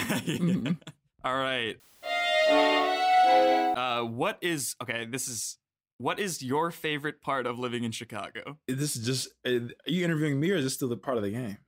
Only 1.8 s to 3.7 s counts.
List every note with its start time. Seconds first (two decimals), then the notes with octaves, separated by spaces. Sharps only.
2.07 D#5 F5
2.47 A3 D4 F#4 A4
2.85 E5 F#5
3.24 C4 E4 G#4